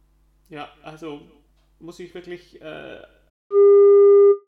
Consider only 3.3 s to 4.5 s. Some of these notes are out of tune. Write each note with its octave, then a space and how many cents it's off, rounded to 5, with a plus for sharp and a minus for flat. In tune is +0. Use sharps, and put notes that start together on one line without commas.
G4 +45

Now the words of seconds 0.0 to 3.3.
Ja, also muss ich wirklich äh,